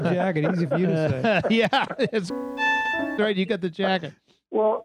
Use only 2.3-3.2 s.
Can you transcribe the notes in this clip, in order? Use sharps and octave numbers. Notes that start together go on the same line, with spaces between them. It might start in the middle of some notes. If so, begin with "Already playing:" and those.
Already playing: B3 C#4
A5
E4
C#4 D#4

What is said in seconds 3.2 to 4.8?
right. You got the jacket. Well,